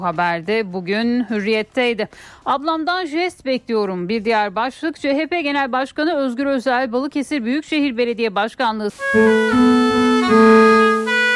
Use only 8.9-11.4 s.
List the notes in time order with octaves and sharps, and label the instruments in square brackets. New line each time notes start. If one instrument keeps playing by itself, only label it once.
[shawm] C#5
[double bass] A3
[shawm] B4
[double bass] B3 [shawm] A4
[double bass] B3
[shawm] F#4
[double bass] A3 [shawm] G#4
[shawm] B4